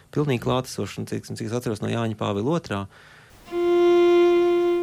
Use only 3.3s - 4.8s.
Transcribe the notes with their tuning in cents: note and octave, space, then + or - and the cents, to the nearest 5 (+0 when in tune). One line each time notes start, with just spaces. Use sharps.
F4 +0